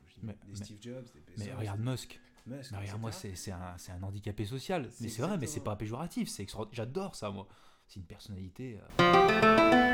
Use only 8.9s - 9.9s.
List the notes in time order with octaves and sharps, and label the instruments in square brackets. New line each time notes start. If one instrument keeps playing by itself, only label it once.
[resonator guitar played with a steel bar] F3
G4
A3
A3
E4
B3